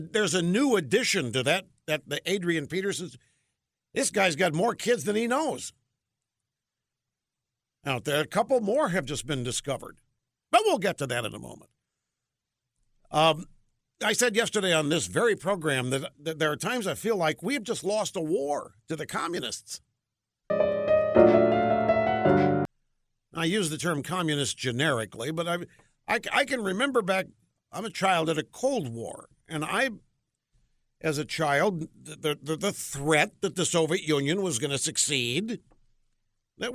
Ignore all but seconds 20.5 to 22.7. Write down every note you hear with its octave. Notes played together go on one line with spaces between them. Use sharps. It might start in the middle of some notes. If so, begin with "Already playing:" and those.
Already playing: F3 G#3 C#4 D5 D#5
D5
D#5
A#2 F#3 A3 D4 F4 D#5
E5
F5
E5
E5
F#5
G2 D3 F#3 F5